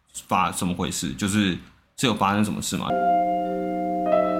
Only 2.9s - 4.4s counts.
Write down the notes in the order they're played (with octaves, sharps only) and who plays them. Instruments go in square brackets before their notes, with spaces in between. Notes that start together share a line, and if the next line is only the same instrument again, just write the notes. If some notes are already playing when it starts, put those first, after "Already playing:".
Already playing: [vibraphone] F#3 B3 D#4 G4 C5 [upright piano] F5
[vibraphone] F#3 B3 D#4 G4 C5
[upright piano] D#5
[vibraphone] F#3 B3 D#4 G4 C5 [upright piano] E5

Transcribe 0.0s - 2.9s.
发怎么回事？就是是有发生什么事吗？